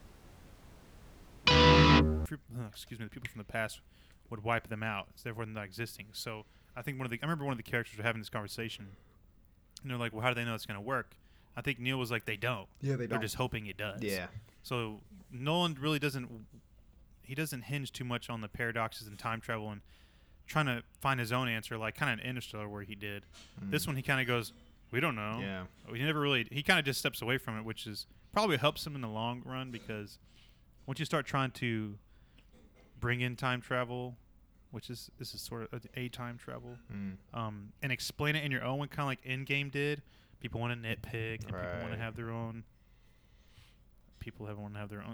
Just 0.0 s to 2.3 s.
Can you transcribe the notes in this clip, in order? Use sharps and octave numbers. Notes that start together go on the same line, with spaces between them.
D#2 D3 B4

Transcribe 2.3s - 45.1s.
excuse me, the people from the past would wipe them out, so therefore they're not existing. So I think one of the I remember one of the characters were having this conversation, and they're like, "Well, how do they know it's going to work?" I think Neil was like, "They don't. yeah they They're just hoping it does." yeah So Nolan really doesn't he doesn't hinge too much on the paradoxes and time travel and trying to find his own answer, like kind of an Interstellar where he did. This one he kind of goes, "We don't know." yeah He never really. He kind of just steps away from it, which is probably helps him in the long run because once you start trying to bring in time travel, which is this is sort of a time travel, Mm. um, and explain it in your own way, kind of like Endgame did. People want to nitpick, and people want to have their own. People have want to have their own.